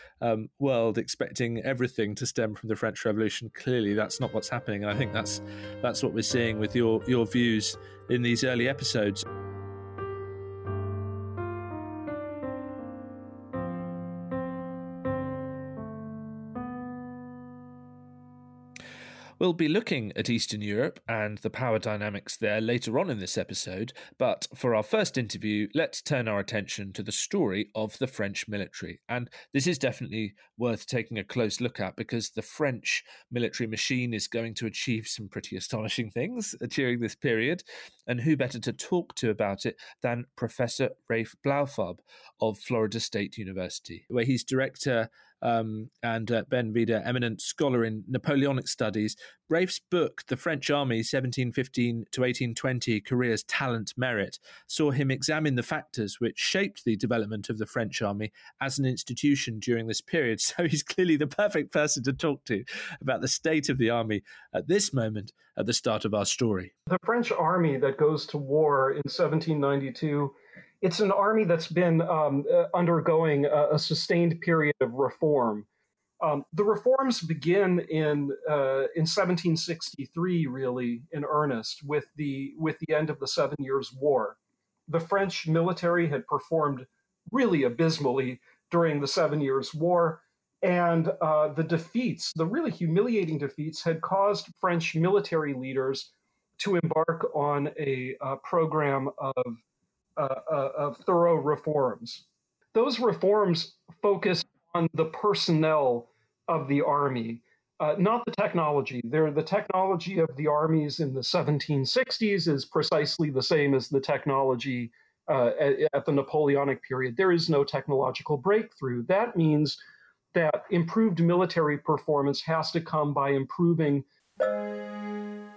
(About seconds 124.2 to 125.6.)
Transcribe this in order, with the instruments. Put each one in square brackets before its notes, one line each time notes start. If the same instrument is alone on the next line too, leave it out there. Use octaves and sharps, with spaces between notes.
[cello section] G#3 G#4 [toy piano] C5 D#5 E6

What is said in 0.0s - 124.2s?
um, world expecting everything to stem from the French Revolution. Clearly, that's not what's happening, and I think that's that's what we're seeing with your your views in these early episodes. We'll be looking at Eastern Europe and the power dynamics there later on in this episode, but for our first interview, let's turn our attention to the story of the French military. And this is definitely worth taking a close look at because the French military machine is going to achieve some pretty astonishing things during this period. And who better to talk to about it than Professor Rafe Blaufarb of Florida State University, where he's director um, and uh, Ben Weider, eminent scholar in Napoleonic studies. Rafe's book, The French Army, 1715 to 1820 Careers, Talent, Merit, saw him examine the factors which shaped the development of the French Army as an institution during this period. So he's clearly the perfect person to talk to about the state of the army at this moment at the start of our story. The French army that goes to war in 1792 it's an army that's been um, uh, undergoing a, a, sustained period of reform. Um, the reforms begin in uh, in 1763, really in earnest, with the with the end of the Seven Years' War. The French military had performed really abysmally during the Seven Years' War, and uh, the defeats, the really humiliating defeats, had caused French military leaders to embark on a, uh, program of uh, uh, of thorough reforms. Those reforms focus on the personnel of the army, uh, not the technology. The technology of the armies in the 1760s is precisely the same as the technology uh, at, at the Napoleonic period. There is no technological breakthrough. That means that improved military performance has to come by improving